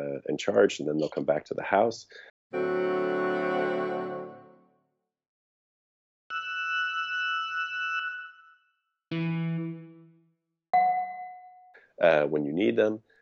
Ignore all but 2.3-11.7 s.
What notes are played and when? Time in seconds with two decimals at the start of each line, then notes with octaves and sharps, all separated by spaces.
2.53 A2 D3 F#3 A3 C4 F#4
6.30 E6 F#6
9.12 E3
10.74 F#5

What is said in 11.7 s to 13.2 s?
when you need them.